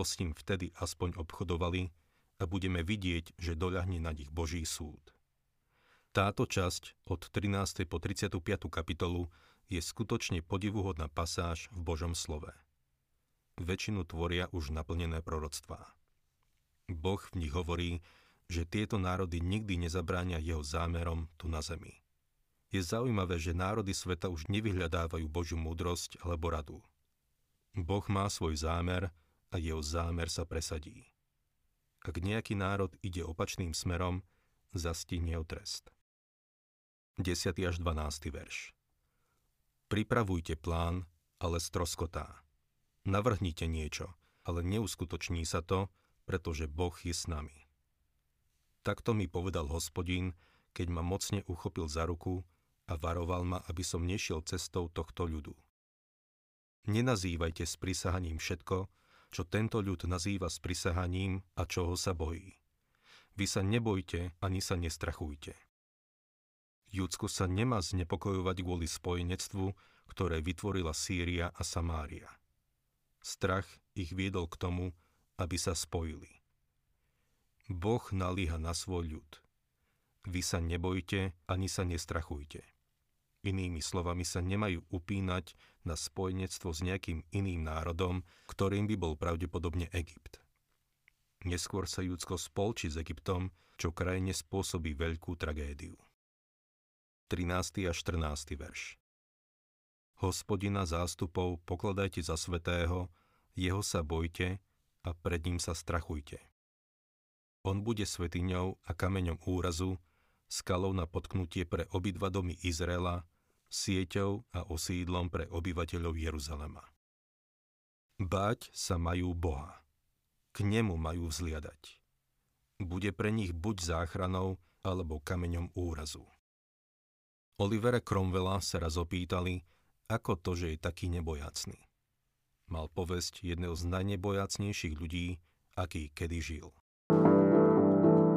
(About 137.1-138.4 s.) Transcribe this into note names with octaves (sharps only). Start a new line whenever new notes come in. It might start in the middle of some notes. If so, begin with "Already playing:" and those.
Already playing: G2 E3 A3
G2
E3 A3
G2
E3 A3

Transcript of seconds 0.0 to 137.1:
s ním vtedy aspoň obchodovali, a budeme vidieť, že doľahne na nich Boží súd. Táto časť od 13. po 35. kapitolu je skutočne podivuhodná pasáž v Božom slove. Väčšinu tvoria už naplnené proroctvá. Boh v nich hovorí, že tieto národy nikdy nezabránia jeho zámerom tu na zemi. Je zaujímavé, že národy sveta už nevyhľadávajú Božiu múdrosť alebo radu. Boh má svoj zámer a jeho zámer sa presadí. Ak nejaký národ ide opačným smerom, zastihne ho trest. 10. až 12. verš Pripravujte plán, ale stroskotá. Navrhnite niečo, ale neuskutoční sa to, pretože Boh je s nami. Takto mi povedal hospodín, keď ma mocne uchopil za ruku a varoval ma, aby som nešiel cestou tohto ľudu. Nenazývajte s prisahaním všetko, čo tento ľud nazýva s prisahaním a čoho sa bojí. Vy sa nebojte ani sa nestrachujte. Judsko sa nemá znepokojovať kvôli spojenectvu, ktoré vytvorila Sýria a Samária. Strach ich viedol k tomu, aby sa spojili. Boh nalíha na svoj ľud. Vy sa nebojte ani sa nestrachujte. Inými slovami sa nemajú upínať na spojenectvo s nejakým iným národom, ktorým by bol pravdepodobne Egypt. Neskôr sa Judsko spolčí s Egyptom, čo krajine spôsobí veľkú tragédiu. 13. a 14. verš. Hospodina zástupov pokladajte za svetého, jeho sa bojte a pred ním sa strachujte. On bude svetiňou a kameňom úrazu, skalou na potknutie pre obidva domy Izraela, sieťou a osídlom pre obyvateľov Jeruzalema. Báť sa majú Boha. K nemu majú vzliadať. Bude pre nich buď záchranou, alebo kameňom úrazu. Olivera Cromwella sa raz opýtali, ako to, že je taký nebojacný. Mal povesť jedného z najnebojacnejších ľudí, aký kedy žil.